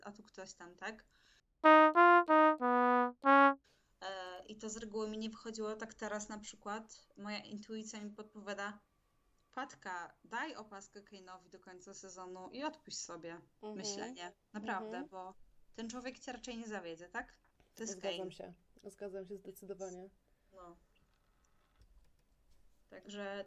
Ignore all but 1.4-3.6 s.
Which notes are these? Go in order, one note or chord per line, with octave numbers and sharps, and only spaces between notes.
D#4
F4
D#4
B3
C#4